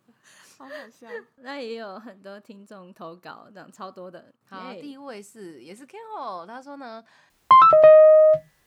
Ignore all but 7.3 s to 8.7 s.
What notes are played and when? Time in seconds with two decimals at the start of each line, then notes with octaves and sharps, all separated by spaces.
7.51 C6
7.62 E6
7.73 D#5
7.84 D#5